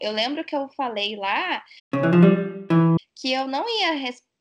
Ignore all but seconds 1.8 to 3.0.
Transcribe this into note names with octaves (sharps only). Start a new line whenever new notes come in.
C#3
E3
F3
G3
E3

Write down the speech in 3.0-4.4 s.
que eu não ia